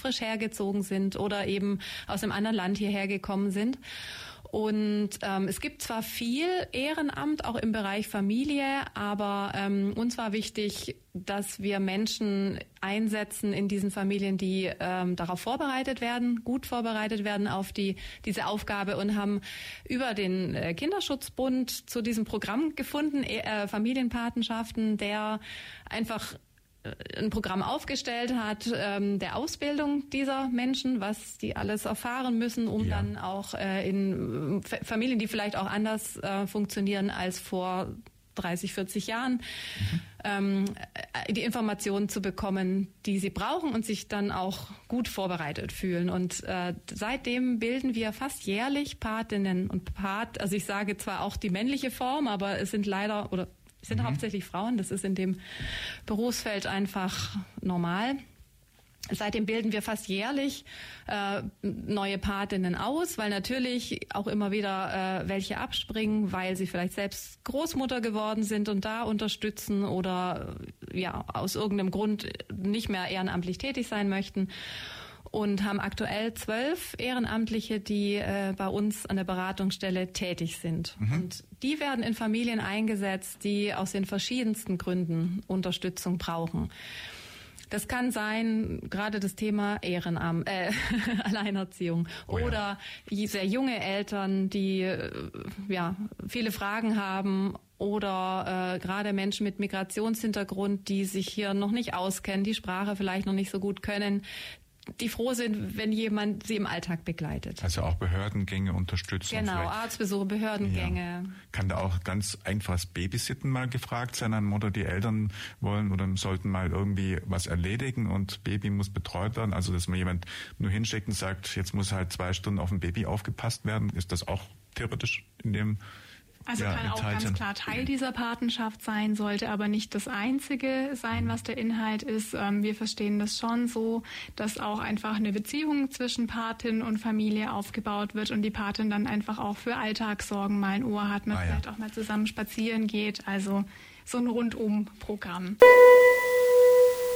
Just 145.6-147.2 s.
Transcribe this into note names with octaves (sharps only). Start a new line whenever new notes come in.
B4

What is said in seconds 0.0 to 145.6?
frisch hergezogen sind oder eben aus einem anderen Land hierher gekommen sind. Und ähm, es gibt zwar viel Ehrenamt auch im Bereich Familie, aber ähm, uns war wichtig, dass wir Menschen einsetzen in diesen Familien, die ähm, darauf vorbereitet werden, gut vorbereitet werden auf die diese Aufgabe und haben über den äh, Kinderschutzbund zu diesem Programm gefunden, äh, Familienpatenschaften, der einfach ein Programm aufgestellt hat ähm, der Ausbildung dieser Menschen, was die alles erfahren müssen, um ja. dann auch äh, in F Familien, die vielleicht auch anders äh, funktionieren als vor 30, 40 Jahren, mhm. ähm, äh, die Informationen zu bekommen, die sie brauchen und sich dann auch gut vorbereitet fühlen. Und äh, seitdem bilden wir fast jährlich Patinnen und Pat, also ich sage zwar auch die männliche Form, aber es sind leider oder es sind mhm. hauptsächlich Frauen, das ist in dem Berufsfeld einfach normal. Seitdem bilden wir fast jährlich äh, neue Patinnen aus, weil natürlich auch immer wieder äh, welche abspringen, weil sie vielleicht selbst Großmutter geworden sind und da unterstützen oder ja aus irgendeinem Grund nicht mehr ehrenamtlich tätig sein möchten und haben aktuell zwölf Ehrenamtliche, die äh, bei uns an der Beratungsstelle tätig sind. Mhm. Und die werden in Familien eingesetzt, die aus den verschiedensten Gründen Unterstützung brauchen. Das kann sein, gerade das Thema Ehrenamt, äh, Alleinerziehung oh ja. oder sehr junge Eltern, die äh, ja viele Fragen haben oder äh, gerade Menschen mit Migrationshintergrund, die sich hier noch nicht auskennen, die Sprache vielleicht noch nicht so gut können, die froh sind, wenn jemand sie im Alltag begleitet. Also auch Behördengänge unterstützen. Genau, Arztbesuche, Behördengänge. Ja. Kann da auch ganz einfaches Babysitten mal gefragt sein an Mutter, die Eltern wollen oder sollten mal irgendwie was erledigen und Baby muss betreut werden. Also dass man jemand nur hinschickt und sagt, jetzt muss halt zwei Stunden auf ein Baby aufgepasst werden. Ist das auch theoretisch in dem also ja, kann auch ganz klar Teil dieser Patenschaft sein, sollte aber nicht das Einzige sein, was der Inhalt ist. Ähm, wir verstehen das schon so, dass auch einfach eine Beziehung zwischen Patin und Familie aufgebaut wird und die Patin dann einfach auch für Alltagssorgen mal ein Ohr hat, man ah, vielleicht ja. auch mal zusammen spazieren geht. Also so ein Rundum-Programm.